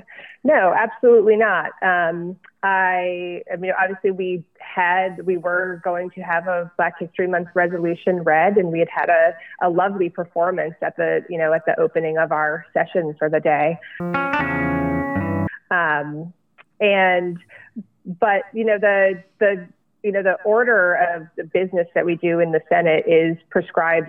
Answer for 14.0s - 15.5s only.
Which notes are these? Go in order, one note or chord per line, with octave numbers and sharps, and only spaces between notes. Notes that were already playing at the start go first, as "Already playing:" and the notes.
Already playing: F3
C#4
D4
E2 C#3 F3 C#4
G2
E3